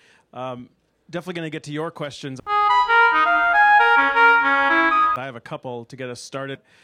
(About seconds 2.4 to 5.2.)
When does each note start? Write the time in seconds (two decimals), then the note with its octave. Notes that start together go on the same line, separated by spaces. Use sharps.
2.47 G#4
2.69 B5
2.88 A#4
3.13 D#4
3.26 F5
3.54 G#5
3.79 A#4
3.98 C#4
4.15 A#4
4.44 C#4
4.70 E4
4.91 D#6